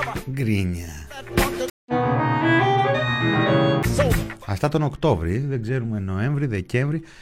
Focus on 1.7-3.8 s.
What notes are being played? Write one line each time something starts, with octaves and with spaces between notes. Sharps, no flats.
B2 D#3 B3
A#2 C#3
B2 D#4
B2
B2 E4
G4
G4
C#5
B2 D#5
A#2
E3 G#3
D#3 G3
C#3 E3 C#5